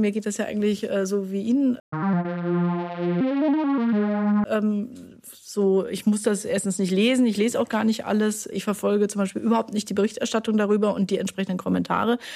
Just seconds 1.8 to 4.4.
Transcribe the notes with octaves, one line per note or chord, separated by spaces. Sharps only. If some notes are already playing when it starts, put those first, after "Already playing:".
D#3
G3
F3
F3
C4
C#4
D#4
C#4
D#4
C#4
A#3
G#3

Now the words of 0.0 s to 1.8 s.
Mir geht das ja eigentlich äh, so wie Ihnen.